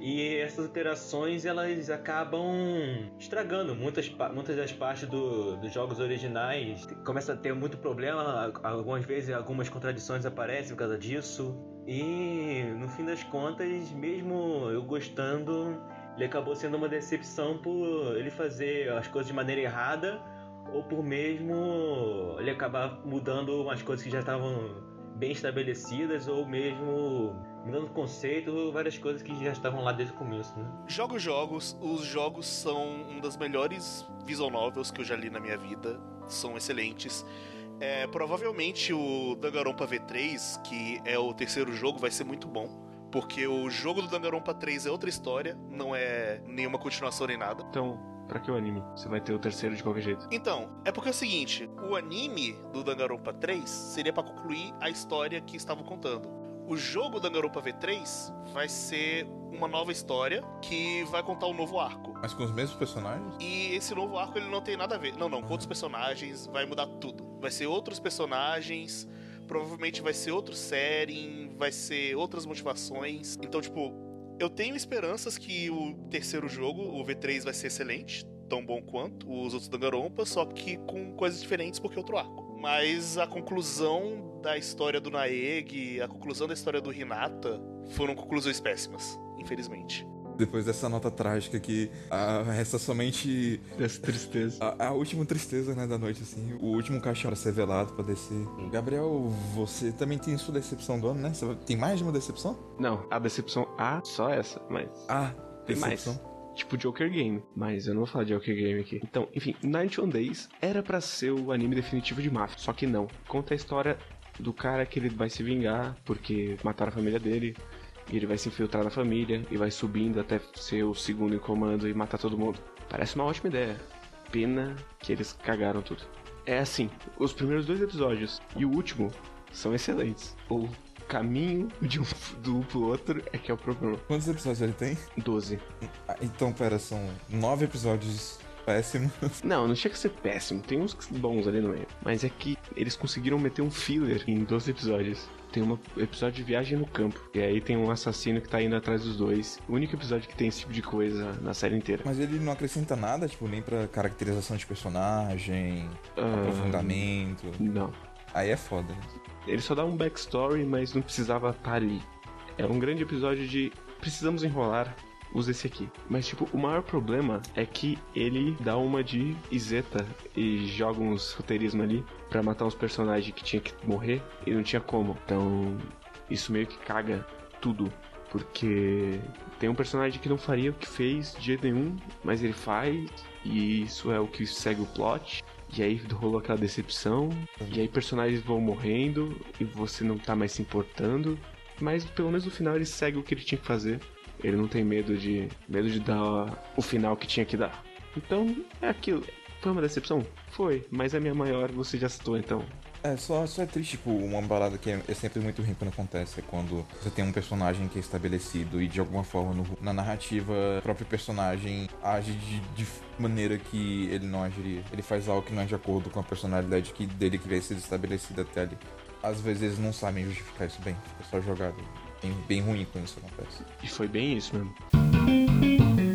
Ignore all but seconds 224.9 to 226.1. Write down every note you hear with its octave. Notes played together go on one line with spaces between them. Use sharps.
D2
D#2
C4
F#1
C#4
A2
F#3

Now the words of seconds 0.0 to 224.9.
E essas alterações elas acabam estragando muitas, muitas das partes do- dos jogos originais. Começa a ter muito problema, algumas vezes algumas contradições aparecem por causa disso. E no fim das contas, mesmo eu gostando, ele acabou sendo uma decepção por ele fazer as coisas de maneira errada ou por mesmo ele acabar mudando umas coisas que já estavam bem estabelecidas ou mesmo mudando conceito, várias coisas que já estavam lá desde o começo, né? Jogo jogos, os jogos são uma das melhores visual novels que eu já li na minha vida. São excelentes. É, provavelmente o Danganronpa V3, que é o terceiro jogo, vai ser muito bom. Porque o jogo do Danganronpa 3 é outra história, não é nenhuma continuação nem nada. Então, pra que o anime? Você vai ter o terceiro de qualquer jeito. Então, é porque é o seguinte, o anime do Danganronpa 3 seria pra concluir a história que estavam contando. O jogo Danganronpa V3 vai ser uma nova história que vai contar um novo arco. Mas com os mesmos personagens? E esse novo arco ele não tem nada a ver. Não, não, com outros personagens, vai mudar tudo. Vai ser outros personagens, provavelmente vai ser outro setting, vai ser outras motivações. Então, tipo, eu tenho esperanças que o terceiro jogo, o V3, vai ser excelente, tão bom quanto os outros Danganronpa, só que com coisas diferentes porque outro arco. Mas a conclusão da história do Naeg, a conclusão da história do Hinata foram conclusões péssimas, infelizmente. Depois dessa nota trágica que ah, resta somente Dessa tristeza. a, a última tristeza né, da noite, assim. O último caixão pra ser velado, pra descer. Gabriel, você também tem sua decepção do ano, né? Você tem mais de uma decepção? Não, a decepção A, só essa, mas Ah, tem mais. decepção. Tipo Joker Game, mas eu não vou falar de Joker Game aqui. Então, enfim, 91 Days era pra ser o anime definitivo de Mafia, só que não. Conta a história do cara que ele vai se vingar porque mataram a família dele. E ele vai se infiltrar na família e vai subindo até ser o segundo em comando e matar todo mundo. Parece uma ótima ideia. Pena que eles cagaram tudo. É assim, os primeiros dois episódios e o último são excelentes. O caminho de um do pro outro é que é o problema. Quantos episódios ele tem? 12. Ah, então, pera, são nove episódios péssimos. Não, não chega a ser péssimo, tem uns bons ali no meio. Mas é que eles conseguiram meter um filler em 12 episódios. Tem um episódio de viagem no campo. E aí tem um assassino que tá indo atrás dos dois. O único episódio que tem esse tipo de coisa na série inteira. Mas ele não acrescenta nada, tipo, nem pra caracterização de personagem, Ah. aprofundamento. Não. Aí é foda. Ele só dá um backstory, mas não precisava estar ali. É um grande episódio de precisamos enrolar, usa esse aqui. Mas tipo, o maior problema é que ele dá uma de iseta e joga uns roteirismo ali pra matar uns personagens que tinha que morrer e não tinha como. Então, isso meio que caga tudo. Porque tem um personagem que não faria o que fez de jeito nenhum, mas ele faz, e isso é o que segue o plot. E aí rolou aquela decepção, e aí personagens vão morrendo e você não tá mais se importando. Mas pelo menos no final ele segue o que ele tinha que fazer. Ele não tem medo de medo de dar o final que tinha que dar. Então é aquilo. Foi uma decepção? Foi, mas a minha maior você já citou então. É, só, só é triste, tipo, uma balada que é, é sempre muito ruim quando acontece. É quando você tem um personagem que é estabelecido e de alguma forma no- na narrativa o próprio personagem age de, de maneira que ele não agiria. Ele faz algo que não é de acordo com a personalidade que, dele que veio sido estabelecida até ali. Às vezes eles não sabem justificar isso bem, fica só jogado. Bem, bem ruim quando isso acontece. E foi bem isso mesmo.